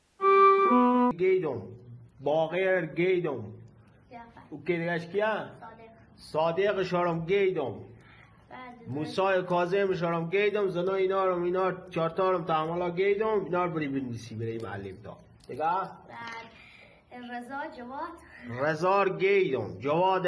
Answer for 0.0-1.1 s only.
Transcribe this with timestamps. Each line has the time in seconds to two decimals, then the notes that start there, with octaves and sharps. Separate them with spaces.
0.22 G4 D6
0.69 B3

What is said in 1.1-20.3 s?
گیدم. باقر ار گیدم او که دیگهش کیا صادق شارم گیدم. موسای کاظم شارم گیدم زنا اینا رو اینا چارتا رو تعاملا گیدم اینا رو بری بنویسی بری معلم تا. دیگه؟ رضا جواد. رزار گیدم جواد